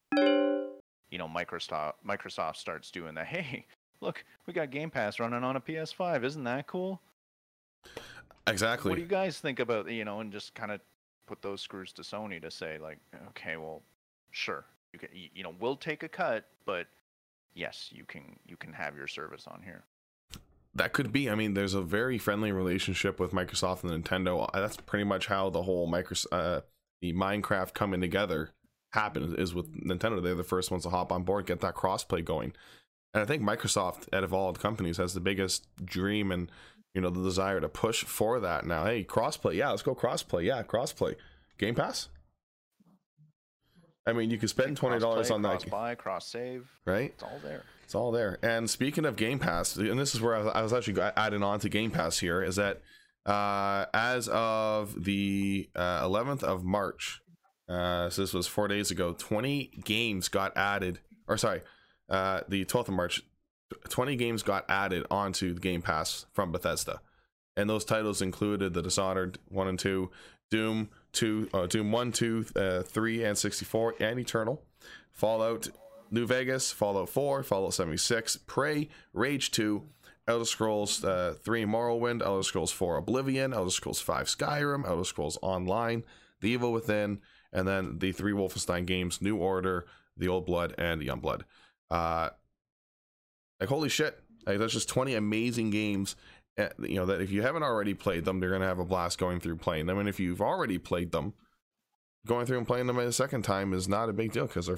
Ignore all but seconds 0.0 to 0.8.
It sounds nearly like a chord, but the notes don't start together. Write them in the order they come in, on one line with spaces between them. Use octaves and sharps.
D4 C#5 G4 C5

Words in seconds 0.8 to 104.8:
you know Microsoft Microsoft starts doing that? Hey, look, we got Game Pass running on a PS5. Isn't that cool? Exactly. What do you guys think about you know, and just kind of put those screws to Sony to say like, okay, well, sure, you can, you know, we'll take a cut, but yes, you can you can have your service on here. that could be. I mean, there's a very friendly relationship with Microsoft and Nintendo. That's pretty much how the whole Microsoft, uh, the Minecraft coming together happened is with Nintendo. They're the first ones to hop on board, get that crossplay going. And I think Microsoft, out of all the companies, has the biggest dream and you know the desire to push for that now. Hey, crossplay, yeah, let's go crossplay, yeah, crossplay, Game Pass. I mean, you could spend twenty dollars Cross-play, on that, cross buy, cross save. right? It's all there. It's all there. And speaking of Game Pass, and this is where I was, I was actually adding on to Game Pass here, is that uh, as of the uh, 11th of March, uh, so this was four days ago, 20 games got added, or sorry, uh, the 12th of March, 20 games got added onto the Game Pass from Bethesda. And those titles included the Dishonored 1 and 2, Doom 2, uh, Doom 1, 2, uh, 3, and 64, and Eternal, Fallout New Vegas, Fallout 4, Fallout 76, Prey, Rage 2, Elder Scrolls uh, 3 Morrowind, Elder Scrolls 4 Oblivion, Elder Scrolls 5 Skyrim, Elder Scrolls Online, The Evil Within, and then the three Wolfenstein games, New Order, The Old Blood, and Youngblood. Uh, like, holy shit. Like, that's just 20 amazing games. uh, You know, that if you haven't already played them, going to have a blast going through playing them. And if you've already played them, going through and playing them a second time is not a big deal because they're